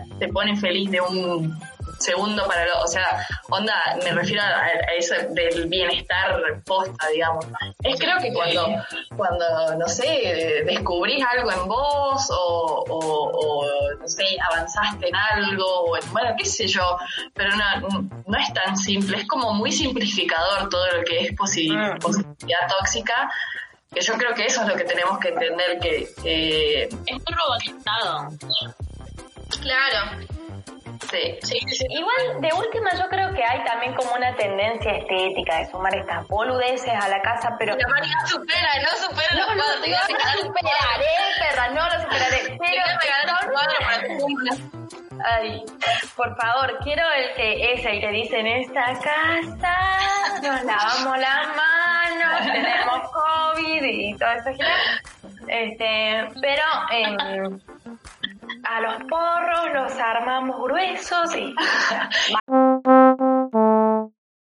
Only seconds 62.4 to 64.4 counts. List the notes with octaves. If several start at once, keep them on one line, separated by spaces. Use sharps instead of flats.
C4
C4
C4
A3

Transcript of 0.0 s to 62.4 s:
te pone feliz de un segundo para lo, o sea, onda, me refiero a, a eso del bienestar posta, digamos. Es creo que cuando, cuando, no sé, descubrís algo en vos o, o, o, no sé, avanzaste en algo, o en- bueno, qué sé yo, pero no, no es tan simple, es como muy simplificador todo lo que es posi- Mm. positividad tóxica, que yo creo que eso es lo que tenemos que entender, que eh, Es muy robotizado. Claro. Sí, Sí, sí, sí. Igual, de última, yo creo que hay también como una tendencia estética de sumar estas boludeces a la casa, pero... La Mari no supera, no supera No, los no, cuadros. No cuadro. superaré, perra, no lo superaré. Pero a regalar un cuadro para tu. Ay, por favor, quiero el que es el que dice en esta casa nos lavamos las manos, tenemos COVID y todo eso. Este, pero em, a los porros los armamos gruesos y.